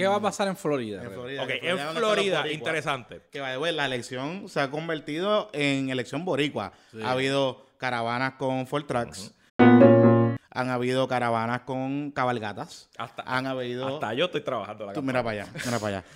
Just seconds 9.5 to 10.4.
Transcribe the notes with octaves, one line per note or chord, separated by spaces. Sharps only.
A#2 B3
A#2 C#4
A#2